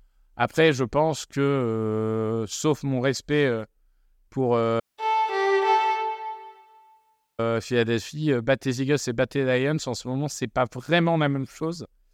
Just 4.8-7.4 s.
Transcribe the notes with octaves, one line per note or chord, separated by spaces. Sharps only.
A4
G4
A4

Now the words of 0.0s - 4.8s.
Après, je pense que, euh, sauf mon respect euh, pour